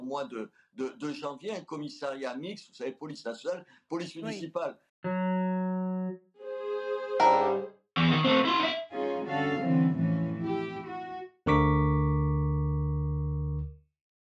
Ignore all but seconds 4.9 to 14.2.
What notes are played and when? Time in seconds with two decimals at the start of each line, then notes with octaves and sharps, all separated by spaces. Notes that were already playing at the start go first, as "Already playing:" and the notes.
5.04 F#3
6.39 G#4 C5
7.20 G#2 C#3 G3 D4 E4 A#4
7.97 E2
8.11 D#3
8.24 A3 C4
8.45 E4 C6
8.60 D#4 E5
8.92 G#3 C#4 D#4 F4 G#4
9.25 D3 G3 C#4 F#4 A4 F5
9.61 D3 E3 G3 C4 C#4
9.96 F2 A2 E3 F3 C#4
10.38 E4 G4
10.87 F#4
11.46 D2 D3 A#4 C#6 D6 B6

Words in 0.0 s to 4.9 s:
mois de, de, janvier un commissariat mixte, vous savez, police nationale, police municipale.